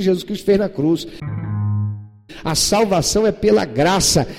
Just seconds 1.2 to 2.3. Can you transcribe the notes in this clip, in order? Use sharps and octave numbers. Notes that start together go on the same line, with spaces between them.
D3
G#2
D#3
E3
G#2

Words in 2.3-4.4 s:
A salvação é pela graça,